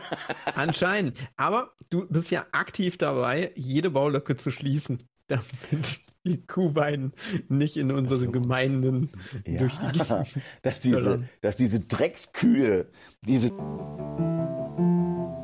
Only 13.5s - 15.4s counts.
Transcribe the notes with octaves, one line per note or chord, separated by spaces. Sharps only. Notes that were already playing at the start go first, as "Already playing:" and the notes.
Already playing: G3
D2
D2
D2
E3
C3
D2
F3
E2
C3